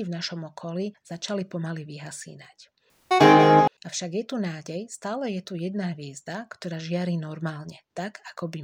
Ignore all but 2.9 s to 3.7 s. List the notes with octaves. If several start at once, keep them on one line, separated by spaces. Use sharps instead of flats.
F#4
D#3 G#3 C4 G#4
G#4